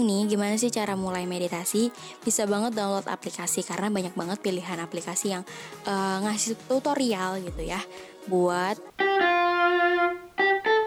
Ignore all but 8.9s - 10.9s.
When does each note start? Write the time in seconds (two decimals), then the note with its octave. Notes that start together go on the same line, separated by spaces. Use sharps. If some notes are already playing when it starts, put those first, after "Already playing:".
9.00 G4
9.21 F4
10.39 G4
10.66 A4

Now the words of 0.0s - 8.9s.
nih gimana sih cara mulai meditasi, bisa banget download aplikasi karena banyak banget pilihan aplikasi yang uh, ngasih tutorial gitu ya buat